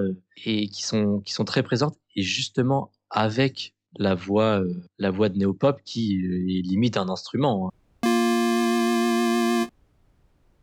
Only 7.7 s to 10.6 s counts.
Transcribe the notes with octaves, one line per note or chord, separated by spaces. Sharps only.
A#3 F4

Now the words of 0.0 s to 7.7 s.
euh, et qui sont qui sont très présentes. Et justement avec la voix euh, la voix de Néopop qui est limite un instrument